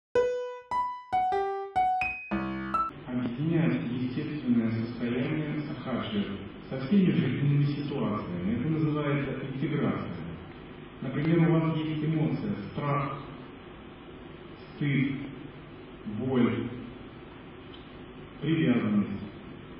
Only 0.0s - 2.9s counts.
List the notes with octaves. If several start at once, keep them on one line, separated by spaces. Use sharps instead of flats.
B4
B5
F#5
G4
F#5
D#7
C2
E6